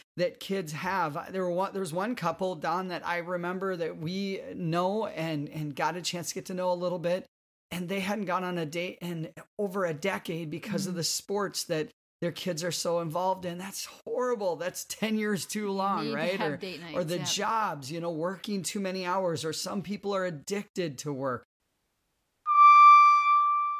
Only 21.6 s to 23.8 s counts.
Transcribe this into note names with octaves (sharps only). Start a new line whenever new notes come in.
D6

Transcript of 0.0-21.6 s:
that kids have. There were one, there was one couple, Dawn, that I remember that we know and and got a chance to get to know a little bit, and they hadn't gone on a date in over a decade because of mm-hmm. the sports that their kids are so involved in. That's horrible. That's ten years too long, Need right? or date nights, or the yeah. jobs, you know, working too many hours, or some people are addicted to work,